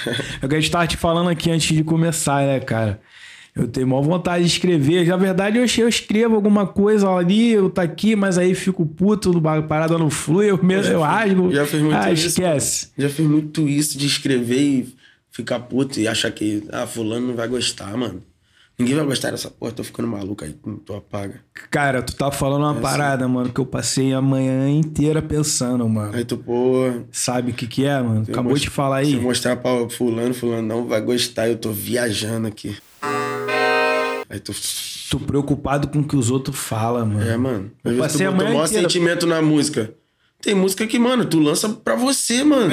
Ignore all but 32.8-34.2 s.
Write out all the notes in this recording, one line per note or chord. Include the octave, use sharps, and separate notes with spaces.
B2 D3 G#4
C4 D#4 A#4 F#5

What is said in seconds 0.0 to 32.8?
é gente tava te falando aqui antes de começar, né, cara? Eu tenho maior vontade de escrever. Na verdade, eu, eu escrevo alguma coisa ali, eu tá aqui, mas aí fico puto, a parada não flui, eu, mesmo, eu rasgo. Já fiz muito ah, isso. esquece. Já fiz muito isso de escrever e ficar puto e achar que, ah, fulano não vai gostar, mano. Ninguém vai gostar dessa porra, tô ficando maluco aí, tu apaga. Cara, tu tá falando uma parada, mano, que eu passei a manhã inteira pensando, mano. Aí tu, pô. Sabe o que que é, mano? Acabou most- de falar Se eu aí. mostrar pra fulano, fulano não vai gostar, eu tô viajando aqui.